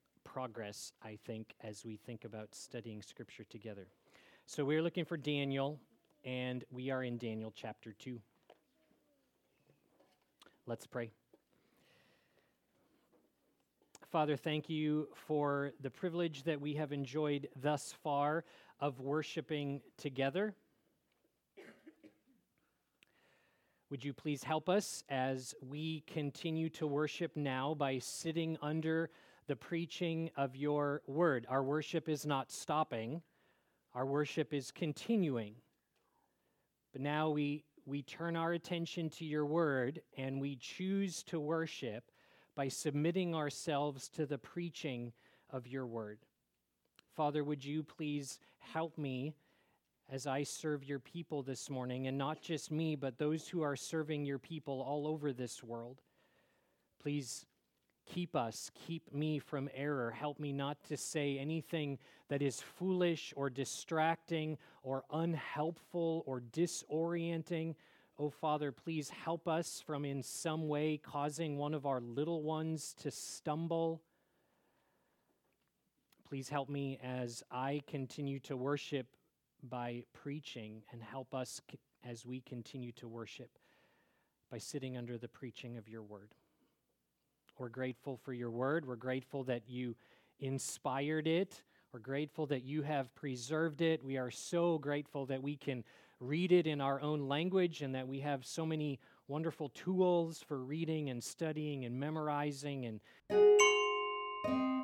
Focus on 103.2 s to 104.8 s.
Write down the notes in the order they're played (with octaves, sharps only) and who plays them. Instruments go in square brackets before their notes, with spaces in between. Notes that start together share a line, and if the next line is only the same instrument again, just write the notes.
[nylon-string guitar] F#4 G#4 D#5
[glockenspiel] C6 C#7 F7
[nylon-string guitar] C4 D#5